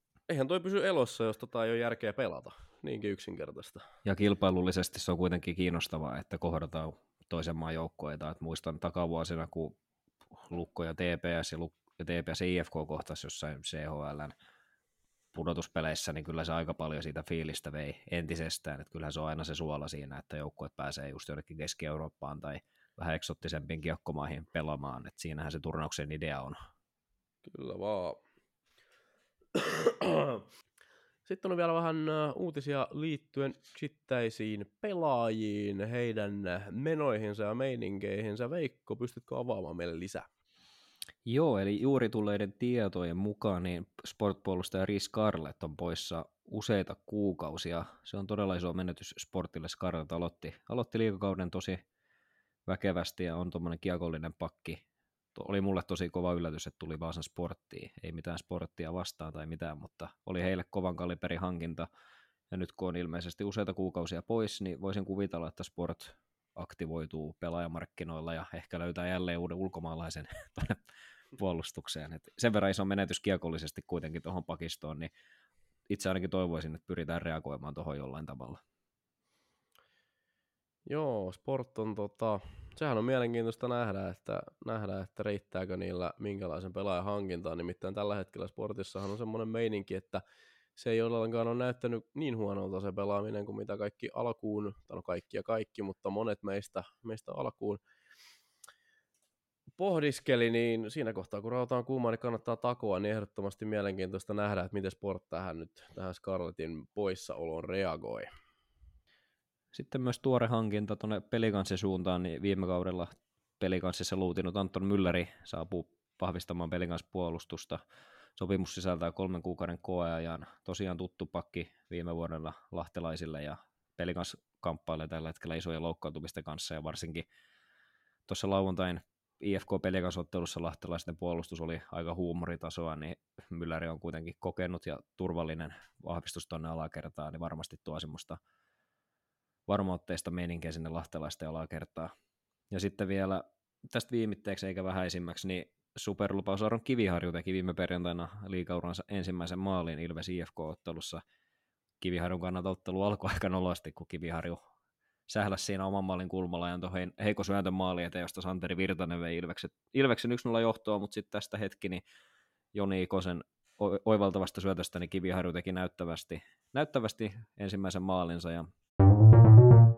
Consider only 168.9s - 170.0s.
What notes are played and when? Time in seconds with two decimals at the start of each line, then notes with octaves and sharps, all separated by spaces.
169.00 G2
169.09 G#2
169.20 A2
169.33 A#2
169.44 A2
169.57 B2
169.71 A#2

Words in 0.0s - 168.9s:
eihän toi pysy elossa, jos tota ei ole järkeä pelata. Niinkin yksinkertaista. Ja kilpailullisesti se on kuitenkin kiinnostavaa, että kohdataan toisen maan joukkoita. Et muistan takavuosina, kun Lukko ja TPS ja, Luk- ja TPS ja IFK kohtasi jossain CHLn pudotuspeleissä, niin kyllä se aika paljon siitä fiilistä vei entisestään. Että kyllähän se on aina se suola siinä, että joukkueet pääsee just jonnekin Keski-Eurooppaan tai vähän eksottisempiin kiekkomaihin pelaamaan. Että siinähän se turnauksen idea on. Kyllä vaan. Sitten on vielä vähän uutisia liittyen chittäisiin pelaajiin, heidän menoihinsa ja meininkeihinsä. Veikko, pystytkö avaamaan meille lisää? Joo, eli juuri tulleiden tietojen mukaan niin sportpuolustaja Riis Scarlett on poissa useita kuukausia. Se on todella iso menetys sportille. Scarlett aloitti, aloitti liikakauden tosi väkevästi ja on tuommoinen kiekollinen pakki, oli mulle tosi kova yllätys, että tuli Vaasan sporttiin. Ei mitään sporttia vastaan tai mitään, mutta oli heille kovan kaliberin hankinta. Ja nyt kun on ilmeisesti useita kuukausia pois, niin voisin kuvitella, että sport aktivoituu pelaajamarkkinoilla ja ehkä löytää jälleen uuden ulkomaalaisen tuonne puolustukseen. Et sen verran iso menetys kiekollisesti kuitenkin tuohon pakistoon, niin itse ainakin toivoisin, että pyritään reagoimaan tuohon jollain tavalla. Joo, sport on tota, sehän on mielenkiintoista nähdä, että, nähdä, että riittääkö niillä minkälaisen pelaajan hankintaan. Nimittäin tällä hetkellä sportissahan on semmoinen meininki, että se ei ollenkaan ole näyttänyt niin huonolta se pelaaminen kuin mitä kaikki alkuun, tai no kaikki ja kaikki, mutta monet meistä, meistä alkuun pohdiskeli, niin siinä kohtaa kun rauta on kuuma, niin kannattaa takoa, niin ehdottomasti mielenkiintoista nähdä, että miten Sport tähän nyt, tähän Scarletin poissaoloon reagoi. Sitten myös tuore hankinta tuonne pelikanssin suuntaan, niin viime kaudella pelikanssissa luutinut Anton Mülleri saapuu vahvistamaan pelikanspuolustusta. Sopimus sisältää kolmen kuukauden koeajan. Tosiaan tuttu pakki viime vuodella lahtelaisille ja pelikans kamppailee tällä hetkellä isoja loukkaantumisten kanssa ja varsinkin tuossa lauantain IFK pelikasottelussa lahtelaisten puolustus oli aika huumoritasoa, niin Mylläri on kuitenkin kokenut ja turvallinen vahvistus tuonne alakertaan, niin varmasti tuo semmoista varmoitteista meininkiä sinne lahtelaisten alakertaan. Ja sitten vielä tästä viimitteeksi eikä vähäisimmäksi, niin superlupaus Aron Kiviharju teki viime perjantaina liikauransa ensimmäisen maalin Ilves IFK-ottelussa. Kiviharjun kannalta ottelu alkoi aika nolosti, kun Kiviharju sähläs siinä oman maalin kulmalla ja antoi heikko syöntön maali eteen, josta Santeri Virtanen vei Ilveksen, Ilveksen 1-0 johtoa, mutta sitten tästä hetki, niin Joni Ikosen oivaltavasta syötöstä niin Kiviharju teki näyttävästi, näyttävästi ensimmäisen maalinsa ja